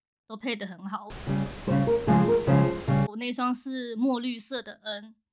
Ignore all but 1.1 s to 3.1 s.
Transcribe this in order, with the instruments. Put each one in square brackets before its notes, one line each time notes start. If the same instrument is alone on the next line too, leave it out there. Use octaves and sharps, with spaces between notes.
[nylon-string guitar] C#3 G3
C#3 G3 C5
A#4
C#3 F3 G#3 G#4
A#4
C#3 F3 G#3 C5
C#3 G3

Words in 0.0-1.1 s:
都配的很好。